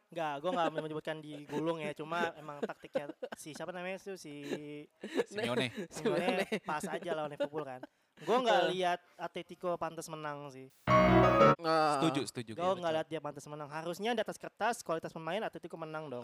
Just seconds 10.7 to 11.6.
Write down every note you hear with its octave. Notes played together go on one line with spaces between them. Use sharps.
B1 D#5 C#6
E4 F#4
C#5 D#6
D3 A3 A#4 C#5 E6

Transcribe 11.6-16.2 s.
Ah. Setuju, setuju. Gue nggak lihat dia pantas menang. Harusnya di atas kertas kualitas pemain Atletico menang dong.